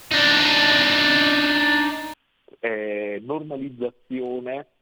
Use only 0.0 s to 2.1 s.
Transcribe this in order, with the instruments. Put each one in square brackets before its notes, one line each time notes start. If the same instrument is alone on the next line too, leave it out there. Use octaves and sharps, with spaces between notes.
[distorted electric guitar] D4 D#4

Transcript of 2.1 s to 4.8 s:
eh, normalizzazione